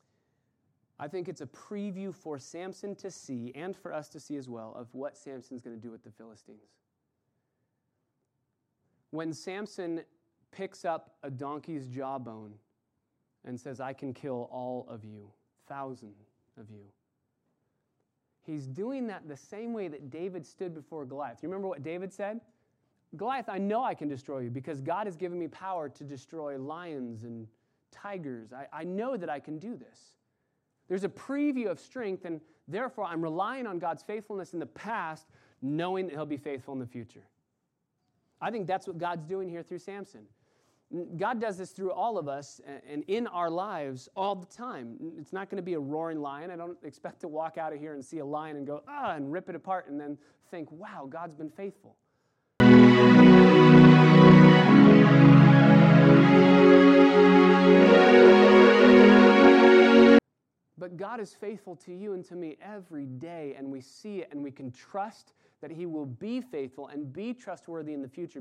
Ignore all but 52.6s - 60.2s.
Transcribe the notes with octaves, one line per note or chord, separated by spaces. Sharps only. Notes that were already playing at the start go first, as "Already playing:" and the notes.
Already playing: B2 G#3 B3 F#4 B4
D#3 F#3 B3 F#4 B4
C#3 E3 G#3 C#4
F#3 C#4 G#4
G#3 B3 F#4 A#4 C#5
A#3 C#4 F#4 A#4 C#5